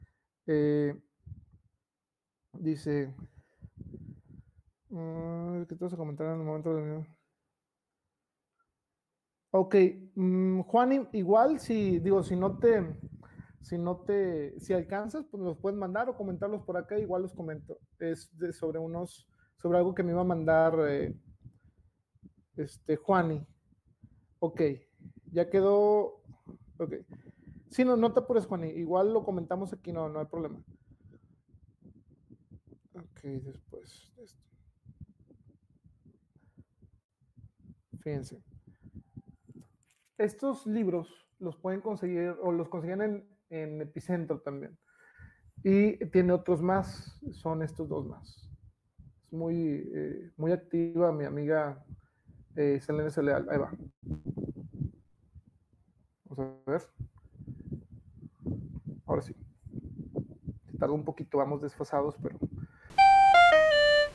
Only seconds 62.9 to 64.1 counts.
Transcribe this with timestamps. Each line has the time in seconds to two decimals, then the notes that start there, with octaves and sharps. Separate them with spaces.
62.98 G5
63.34 F5
63.52 D#5
63.71 D5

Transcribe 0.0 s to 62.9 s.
Eh, dice. Uh, ¿Qué te vas a comentar en el momento? Ok, mm, Juan, igual si digo, si no te, si no te, si alcanzas, pues los puedes mandar o comentarlos por acá, igual los comento. Es de, sobre unos sobre algo que me iba a mandar eh, este, Juani. Ok, ya quedó. Ok. Sí, no, no te apures, Juani. Igual lo comentamos aquí, no, no hay problema. Ok, después de esto. Fíjense. Estos libros los pueden conseguir o los consiguen en, en Epicentro también. Y tiene otros más, son estos dos más muy, eh, muy activa mi amiga eh, Selene Leal. Ahí va. Vamos a ver. Ahora sí. Tardó un poquito, vamos desfasados, pero.